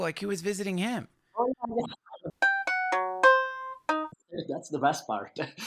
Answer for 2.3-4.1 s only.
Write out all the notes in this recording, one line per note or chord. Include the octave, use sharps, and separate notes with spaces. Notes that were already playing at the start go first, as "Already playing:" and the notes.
G5
F#5
F#3
C5
D#4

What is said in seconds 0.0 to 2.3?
Like, who was visiting him? Oh, yeah.